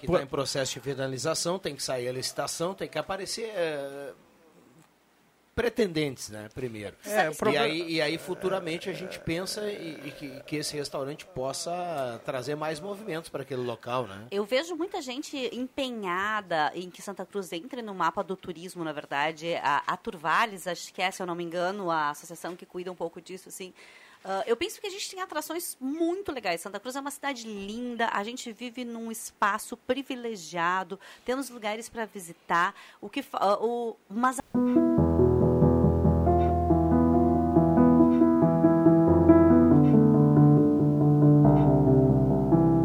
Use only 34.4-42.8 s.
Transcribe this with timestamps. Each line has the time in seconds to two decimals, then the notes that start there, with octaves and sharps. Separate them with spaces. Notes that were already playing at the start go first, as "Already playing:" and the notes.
34.54 B3
34.76 E4
34.98 E2
35.19 B2
35.41 E2
35.62 E2
35.84 E2
36.05 E2
36.26 F4
36.48 F4
36.70 E3
36.91 B3
37.13 F4
37.35 F4
37.56 E3
37.77 B3
37.99 E4
38.21 E4
38.42 E3
38.64 E4
38.86 E3
39.07 F2
39.29 E4
39.50 B3
39.71 D3
39.93 A3
40.14 D3
40.37 D3
40.57 D3
40.80 D3
41.01 D3
41.22 D3
41.44 C2
41.66 C3
41.87 C3
42.09 C2
42.30 C2
42.52 E3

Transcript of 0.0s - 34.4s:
que por- está em processo de finalização, tem que sair a licitação, tem que aparecer eh, pretendentes, né, primeiro. É, e, problema- aí, e aí, futuramente, a gente pensa e, e que, que esse restaurante possa trazer mais movimentos para aquele local, né? Eu vejo muita gente empenhada em que Santa Cruz entre no mapa do turismo, na verdade. A, a Turvales, acho que é, se eu não me engano, a associação que cuida um pouco disso, assim, Uh, eu penso que a gente tem atrações muito legais. Santa Cruz é uma cidade linda, a gente vive num espaço privilegiado, temos lugares para visitar, o que, uh, o, mas